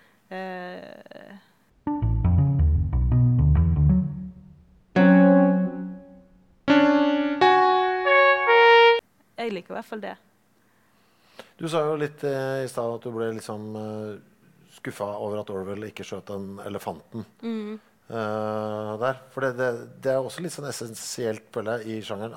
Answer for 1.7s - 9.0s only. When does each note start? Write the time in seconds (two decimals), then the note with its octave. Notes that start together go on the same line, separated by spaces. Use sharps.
1.87 D4
2.02 A1
2.24 F2
2.38 C#3
2.59 D#2
2.75 F#1
2.93 B1
3.12 B2
3.39 D2
3.57 E2
3.76 D2
3.89 F#3
4.96 F#3 C4 C#4
6.68 C#4 D4
7.41 F#4 G#5
8.06 C#5
8.48 A#4